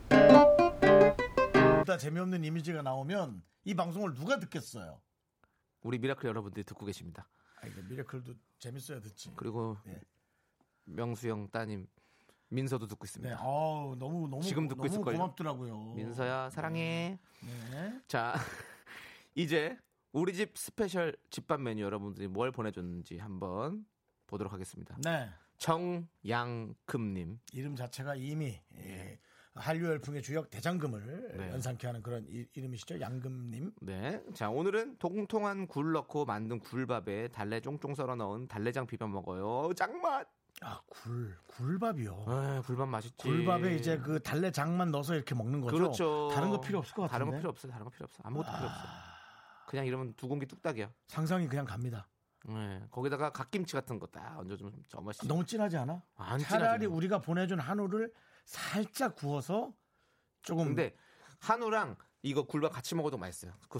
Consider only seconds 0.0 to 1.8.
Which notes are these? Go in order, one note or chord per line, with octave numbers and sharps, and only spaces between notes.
D3 G#3 C4
C4
D4
F4
D3 G#3 G4
G#4
B4
C5
C3 D#3 G#3 G4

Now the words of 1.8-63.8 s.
다 재미없는 이미지가 나오면 이 방송을 누가 듣겠어요? 우리 미라클 여러분들이 듣고 계십니다. 아, 이게 미래클도 재밌어야 듣지. 그리고 예. 명수 형 따님 민서도 듣고 네. 있습니다. 어우, 너무 너무 지금 듣고 너무 있을걸요? 고맙더라고요. 민서야 사랑해. 네. 자 이제 우리 집 스페셜 집밥 메뉴 여러분들이 뭘 보내줬는지 한번 보도록 하겠습니다. 네. 정양금님 이름 자체가 이미 예, 한류 열풍의 주역 대장금을 네. 연상케 하는 그런 이, 이름이시죠. 양금님. 네. 자, 오늘은 통통한 굴 넣고 만든 굴밥에 달래 쫑쫑 썰어 넣은 달래장 비벼 먹어요. 짱맛! 아, 굴, 굴밥이요. 아, 굴밥 맛있지. 굴밥에 이제 그 달래장만 넣어서 이렇게 먹는 거죠. 그렇죠. 다른 거 필요 없을 것 같은데. 다른 거 필요 없어요. 다른 거 필요 없어. 아무것도 필요 없어. 그냥 이러면 두 공기 뚝딱이야. 상상이 그냥 갑니다. 네. 거기다가 갓김치 같은 거딱 얹어주면 저 맛이. 너무 진하지 않아? 안 차라리 진하죠. 우리가 보내준 한우를 살짝 구워서 조금 근데 한우랑 이거 굴밥 같이 먹어도 맛있어요. 그